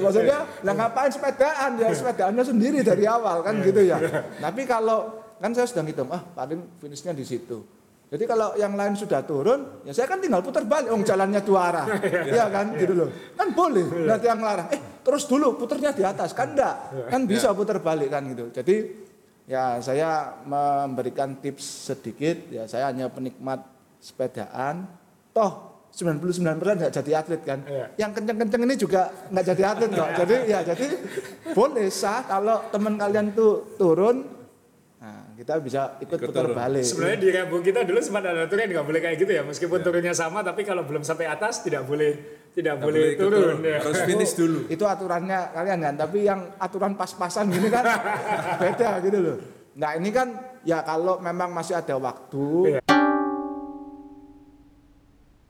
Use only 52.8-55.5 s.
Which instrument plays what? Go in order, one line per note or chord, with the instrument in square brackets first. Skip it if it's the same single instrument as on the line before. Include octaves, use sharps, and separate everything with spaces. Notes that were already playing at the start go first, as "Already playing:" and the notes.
[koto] C#4 D4 G4